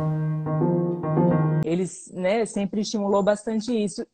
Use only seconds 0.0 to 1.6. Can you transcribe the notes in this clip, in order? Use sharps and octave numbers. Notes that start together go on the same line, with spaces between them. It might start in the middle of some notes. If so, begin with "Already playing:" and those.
Already playing: D#3
D#3
F3
D#3
F3
D#3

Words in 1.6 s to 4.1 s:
Eles né, sempre estimulou bastante isso.